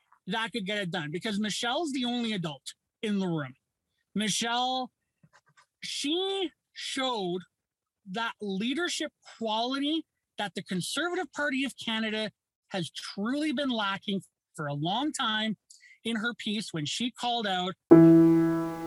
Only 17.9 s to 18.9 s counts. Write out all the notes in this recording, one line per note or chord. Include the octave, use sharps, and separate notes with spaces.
E3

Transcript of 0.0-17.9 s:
that could get it done because Michelle's the only adult in the room. Michelle, she showed that leadership quality that the Conservative Party of Canada has truly been lacking for a long time in her piece when she called out